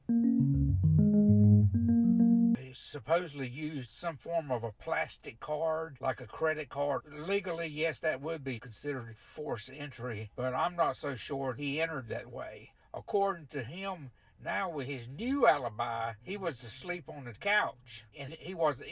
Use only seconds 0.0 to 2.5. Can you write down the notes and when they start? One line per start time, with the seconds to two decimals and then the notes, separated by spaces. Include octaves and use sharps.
0.09 A#3
0.24 C#4
0.40 C#3
0.54 C#2
0.69 F#2
0.84 D#3
0.99 G#3
1.14 G#3
1.28 G#2
1.44 G#2
1.59 F#2
1.74 A#3
1.89 A#3
2.04 F#3
2.20 A#3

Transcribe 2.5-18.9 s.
he supposedly used some form of a plastic card, like a credit card. Legally, yes, that would be considered forced entry, but I'm not so sure he entered that way. According to him, Now, with his new alibi, he was asleep on the couch and he wasn't